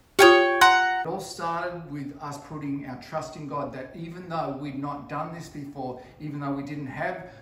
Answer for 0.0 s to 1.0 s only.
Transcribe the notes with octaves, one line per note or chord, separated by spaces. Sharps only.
F4 G4 C#5 G5 C#6
F#5 A#5 C6